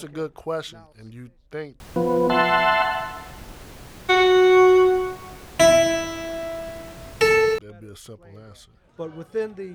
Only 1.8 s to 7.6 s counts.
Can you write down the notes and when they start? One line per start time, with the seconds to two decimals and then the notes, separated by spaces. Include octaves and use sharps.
1.96 F3 B3
2.30 E5 F#5 A5 C6
4.09 F#4
5.60 E4
7.21 A4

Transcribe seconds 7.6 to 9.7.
there'd be a simple answer. But within the